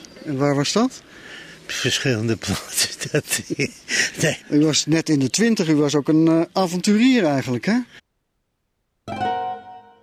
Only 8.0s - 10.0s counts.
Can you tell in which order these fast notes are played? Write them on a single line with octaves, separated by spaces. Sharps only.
E5 G5 C5 F#5 A#4